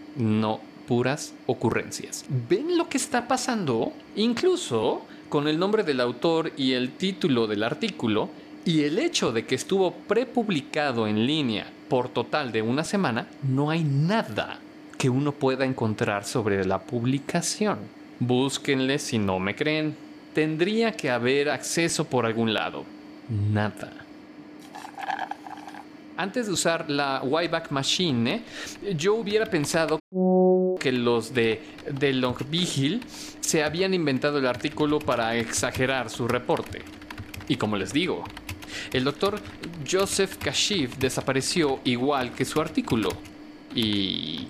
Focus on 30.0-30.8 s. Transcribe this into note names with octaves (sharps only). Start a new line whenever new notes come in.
F#3